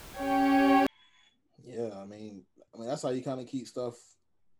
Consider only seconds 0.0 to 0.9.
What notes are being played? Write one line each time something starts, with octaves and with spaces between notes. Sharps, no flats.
C#4 G4 C#5 G5